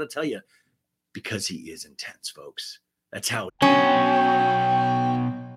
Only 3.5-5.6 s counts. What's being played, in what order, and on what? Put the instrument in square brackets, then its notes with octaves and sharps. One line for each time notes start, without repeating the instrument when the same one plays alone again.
[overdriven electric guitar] B2 F#3 [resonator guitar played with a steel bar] C#4 [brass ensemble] G5